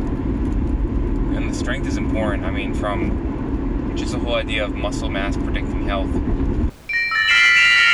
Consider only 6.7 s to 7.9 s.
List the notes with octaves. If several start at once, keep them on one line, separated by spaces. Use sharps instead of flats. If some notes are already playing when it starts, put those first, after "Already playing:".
A#6 D7
E6 A6
F6 B6 C7 D7 E7 F#7
A6 B6 D7 E7 F7
F6 A#6 C7 C#7 F7